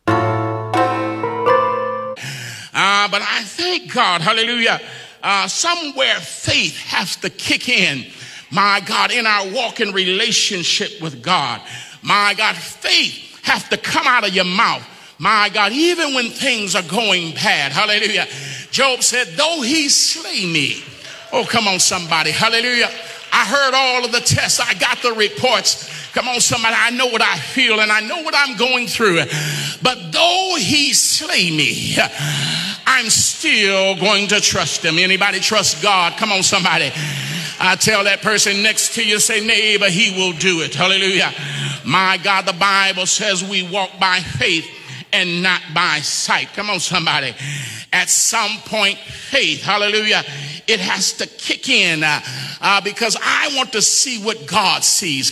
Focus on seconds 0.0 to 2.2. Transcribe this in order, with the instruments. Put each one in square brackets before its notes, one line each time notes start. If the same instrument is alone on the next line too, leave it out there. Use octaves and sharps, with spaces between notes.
[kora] A2 [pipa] F4 F#4 A4
[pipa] G3 A3 C4 [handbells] E4 F#5
[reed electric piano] A#4 B5
[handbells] B4 B5 A6 [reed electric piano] C5 D6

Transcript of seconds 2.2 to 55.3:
Uh, but I thank God, hallelujah. Uh, somewhere faith has to kick in, my God, in our walking relationship with God. My God, faith has to come out of your mouth. My God, even when things are going bad. Hallelujah. Job said, though he slay me. Oh, come on, somebody. Hallelujah. I heard all of the tests. I got the reports. Come on, somebody. I know what I feel and I know what I'm going through. But though he slay me, I'm still going to trust him. Anybody trust God? Come on, somebody. I tell that person next to you, say, neighbor, he will do it. Hallelujah. My God, the Bible says we walk by faith and not by sight. Come on, somebody. At some point, faith, hallelujah, it has to kick in uh, uh, because I want to see what God sees.